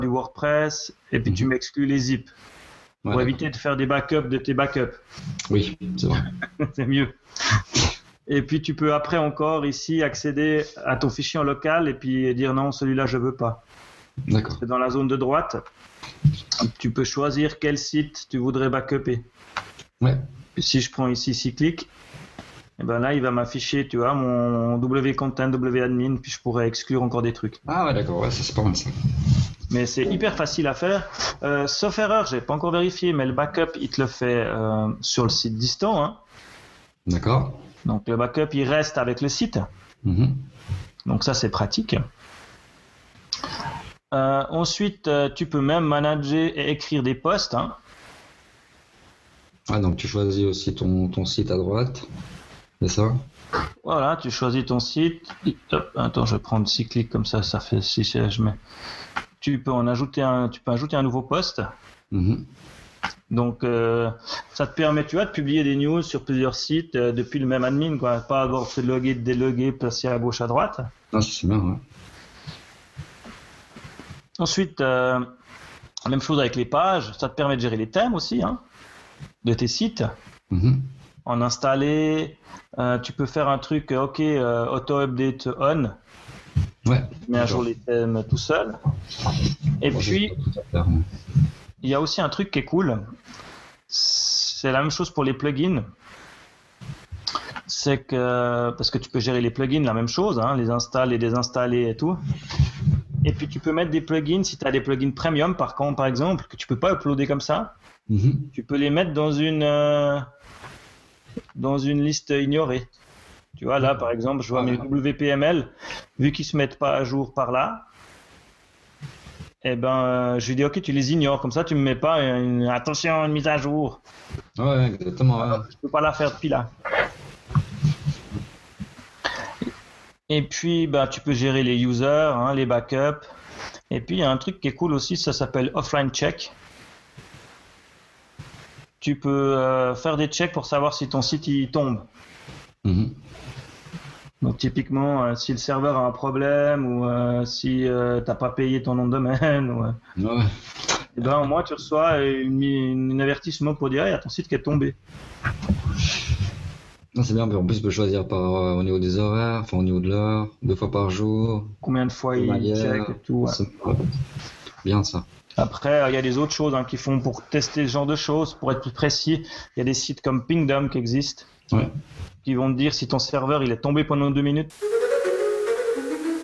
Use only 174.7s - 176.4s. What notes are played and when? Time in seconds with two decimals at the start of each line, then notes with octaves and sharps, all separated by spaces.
174.82 G#4
174.91 A#4
175.01 B4
175.10 C#5
175.24 F#4
175.38 G#4
175.67 A#4
175.76 B4
175.85 A#4
175.95 C#4
176.09 D#4
176.23 E4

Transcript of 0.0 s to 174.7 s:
du WordPress, et puis tu mhm. m'exclus les zips. Pour éviter de faire des backups de tes backups. Oui, c'est vrai. c'est mieux. Et puis tu peux après encore ici accéder à ton fichier en local et puis dire non, celui-là je veux pas. D'accord. C'est dans la zone de droite tu peux choisir quel site tu voudrais backuper. Ouais. Si je prends ici Cyclic, et eh ben là, il va m'afficher, tu vois, mon wcontent, wadmin, puis je pourrais exclure encore des trucs. Ah ouais, d'accord, ouais, c'est pas mal ça. Mais c'est hyper facile à faire. Euh, sauf erreur, j'ai pas encore vérifié, mais le backup, il te le fait euh, sur le site distant. Hein. D'accord. Donc le backup, il reste avec le site. Mm-hmm. Donc ça, c'est pratique. Euh, ensuite, tu peux même manager et écrire des posts. Hein. Ah, donc tu choisis aussi ton, ton site à droite, c'est ça? Voilà, tu choisis ton site. attends, je vais prendre six clics comme ça, ça fait si je mets. Tu peux en ajouter un, tu peux ajouter un nouveau post. Mm-hmm. Donc, euh, ça te permet, tu vois, de publier des news sur plusieurs sites depuis le même admin, quoi. Pas avoir se loguer, déloguer, passer à gauche, à droite. Ah, c'est bien, ouais. Ensuite, euh, même chose avec les pages, ça te permet de gérer les thèmes aussi hein, de tes sites. Mhm. En installer, euh, tu peux faire un truc, euh, ok, auto-update on. Ouais. Tu mets à jour les thèmes tout seul. Et puis, il y a aussi un truc qui est cool. C'est la même chose pour les plugins. C'est que, parce que tu peux gérer les plugins, la même chose, hein, les installer, les désinstaller et tout. Et puis tu peux mettre des plugins, si tu as des plugins premium par contre, par exemple, que tu peux pas uploader comme ça, mhm. tu peux les mettre dans une, euh, dans une liste ignorée. Tu vois, là par exemple, je vois mes WPML, vu qu'ils se mettent pas à jour par là, eh ben, euh, je lui dis ok, tu les ignores, comme ça tu me mets pas une, attention, une mise à jour. Ouais, exactement. Ouais. Je peux pas la faire depuis là. Et puis, bah, tu peux gérer les users, hein, les backups. Et puis, il y a un truc qui est cool aussi, ça s'appelle Offline Check. Tu peux euh, faire des checks pour savoir si ton site il tombe. Mhm. Donc, typiquement, euh, si le serveur a un problème ou euh, si tu n'as pas payé ton nom de domaine, ou, ouais. et ben, au moins, tu reçois un avertissement pour dire il y a ton site qui est tombé. C'est bien, en plus, tu peux choisir par, euh, au niveau des horaires, enfin au niveau de l'heure, deux fois par jour. Combien de fois il check et tout. Bien ça. Après, il y a des autres choses hein, qui font pour tester ce genre de choses, pour être plus précis. Il y a des sites comme Pingdom qui existent, qui vont te dire si ton serveur il est tombé pendant deux minutes,